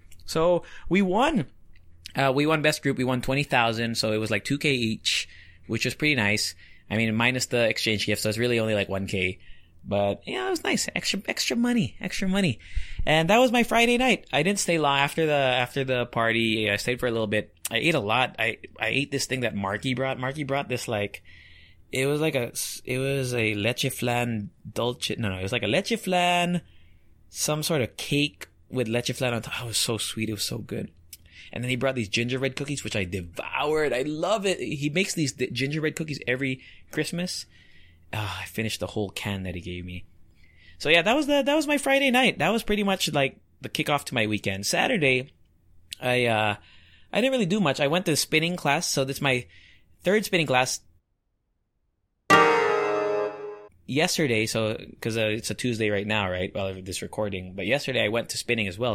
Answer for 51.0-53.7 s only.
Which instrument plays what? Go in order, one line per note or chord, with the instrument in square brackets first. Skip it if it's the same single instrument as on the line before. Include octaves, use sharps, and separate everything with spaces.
[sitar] G#2 D3 [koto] G4 A#4